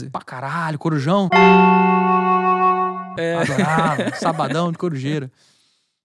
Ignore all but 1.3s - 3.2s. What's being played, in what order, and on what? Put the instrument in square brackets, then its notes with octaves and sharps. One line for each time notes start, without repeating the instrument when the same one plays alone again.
[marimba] F#3 G4 [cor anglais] F#4 [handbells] F5 A5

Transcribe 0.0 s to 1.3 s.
Pra caralho, Corujão.